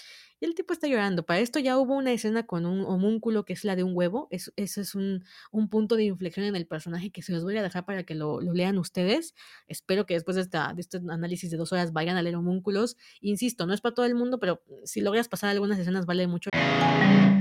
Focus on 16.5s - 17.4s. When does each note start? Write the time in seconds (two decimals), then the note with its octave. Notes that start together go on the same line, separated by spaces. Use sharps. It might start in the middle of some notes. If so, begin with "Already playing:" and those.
16.54 E2 C#3
16.81 G#5
17.01 G3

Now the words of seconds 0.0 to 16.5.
Y el tipo está llorando. Para esto ya hubo una escena con un homúnculo que es la de un huevo. Eso, eso es un, un, punto de inflexión en el personaje que se los voy a dejar para que lo, lo lean ustedes. Espero que después de, de este análisis de dos horas vayan a leer homúnculos. Insisto, no es para todo el mundo, pero si logras pasar algunas escenas vale mucho